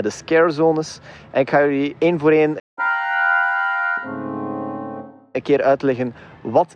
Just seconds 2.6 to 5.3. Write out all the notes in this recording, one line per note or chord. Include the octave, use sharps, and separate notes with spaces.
F5 G5 A#5 B5 F6 F#6
G#2 C#3 A3 C4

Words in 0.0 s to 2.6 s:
de scarezones. En ik ga jullie één voor één